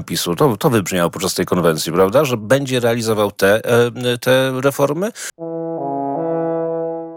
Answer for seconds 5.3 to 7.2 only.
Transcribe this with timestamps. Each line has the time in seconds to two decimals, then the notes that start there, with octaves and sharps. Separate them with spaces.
5.40 E3
5.78 C#3
6.16 E3